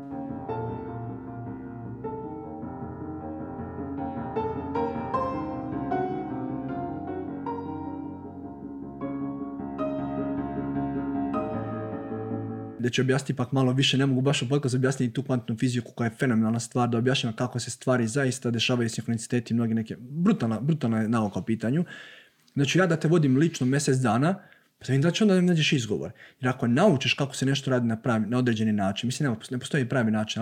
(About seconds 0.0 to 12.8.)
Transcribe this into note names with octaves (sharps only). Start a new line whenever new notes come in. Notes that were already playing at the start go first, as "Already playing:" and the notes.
Already playing: C#3
D#2
F1
A#2 A4 A5
C2
A#2
C2
A#2
C2
A#2
C2
F1 A4 A5
D#3
D#2
F1
F1
D#3
D#2
F1
F1
C#3
D#2
F1
F1 A4 A5
C#3
D#2 A#4 A#5
F1
C#2 C5 C6
D#3
C3
C#2
C#2 F#4 F#5
D#3
C3
C#2
F#1 F4 F5
D#3
F#2 F#4 F#5
F#1
F#1 A#4 A#5
D#3
F#2
F#1
C#3
C#2
C#3
C#2
C#3 C#5 C#6
C#2
C#3
C#2
C#3 D#5 D#6
C#2
C#3
C#2
C#3
C#2
C#3
C#2
A2 D#5 D#6
A1
A2
A1
A2
A1
A2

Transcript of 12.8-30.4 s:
da ću objasniti ipak malo više, ne mogu baš u podcastu objasniti tu kvantnu fiziku koja je fenomenalna stvar, da objašnjam kako se stvari zaista dešavaju sinkroniciteti i mnoge neke, brutalna, brutalna je nauka u pitanju. Znači ja da te vodim lično mjesec dana, pa da vidim da će onda nađeš izgovor. Jer ako naučiš kako se nešto radi na, pravi, na određeni način, mislim nema, ne postoji pravi način,